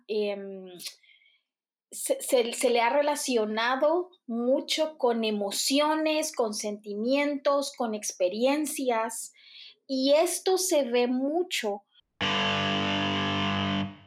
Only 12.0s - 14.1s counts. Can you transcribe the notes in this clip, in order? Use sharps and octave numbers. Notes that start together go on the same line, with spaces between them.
G2 D3